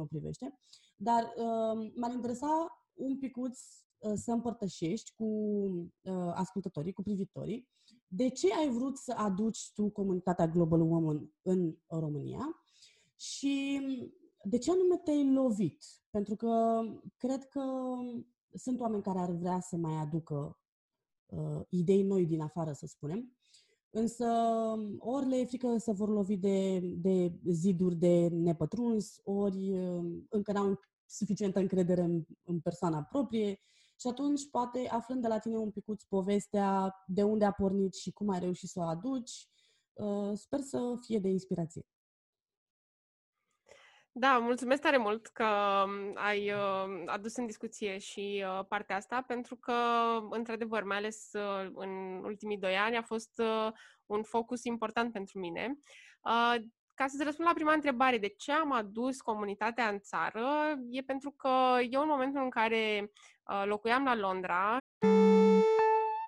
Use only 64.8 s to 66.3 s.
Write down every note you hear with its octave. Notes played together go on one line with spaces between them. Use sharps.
G3 A4
A5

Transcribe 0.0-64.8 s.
mă privește. Dar uh, m-ar interesa un picuț uh, să împărtășești cu uh, ascultătorii, cu privitorii, de ce ai vrut să aduci tu comunitatea Global Woman în România și de ce anume te-ai lovit? Pentru că cred că sunt oameni care ar vrea să mai aducă uh, idei noi din afară, să spunem, însă ori le e frică să vor lovi de, de ziduri de nepătruns, ori uh, încă n-au suficientă încredere în, în persoana proprie și atunci poate aflând de la tine un picuț povestea de unde a pornit și cum ai reușit să o aduci, uh, sper să fie de inspirație. Da, mulțumesc tare mult că um, ai uh, adus în discuție și uh, partea asta, pentru că, într-adevăr, mai ales uh, în ultimii doi ani, a fost un focus important pentru mine. Ca să-ți răspund la prima întrebare, de ce am adus comunitatea în țară, e pentru că eu în momentul în care locuiam la Londra